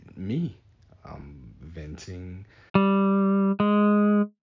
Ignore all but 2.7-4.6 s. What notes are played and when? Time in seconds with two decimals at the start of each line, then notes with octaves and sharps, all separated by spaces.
2.75 G3
3.60 G#3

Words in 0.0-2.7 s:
me. I'm venting